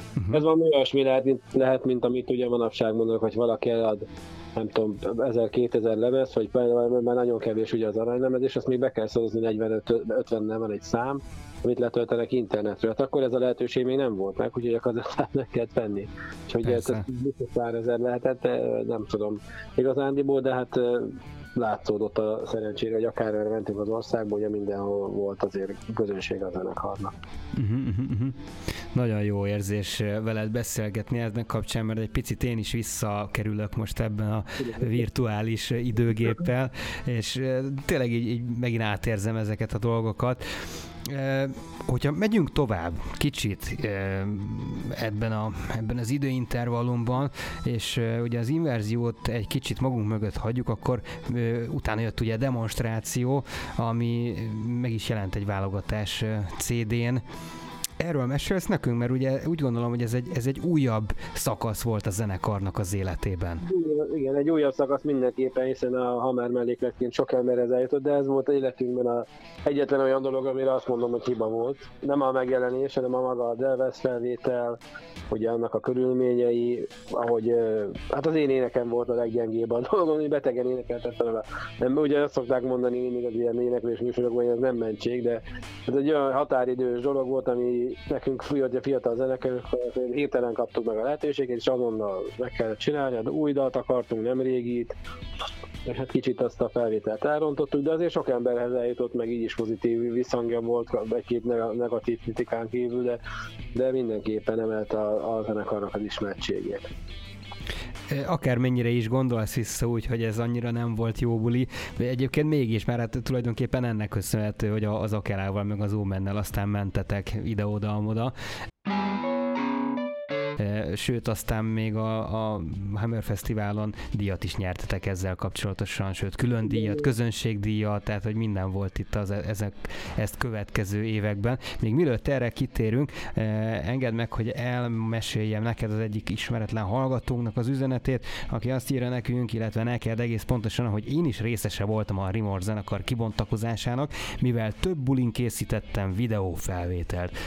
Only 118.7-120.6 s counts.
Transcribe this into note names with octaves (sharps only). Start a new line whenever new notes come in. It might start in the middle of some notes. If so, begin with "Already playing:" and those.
G3 G#3 B3 G4 G#5
C#5
C#4 G#4 A#5
D5
D3 C#5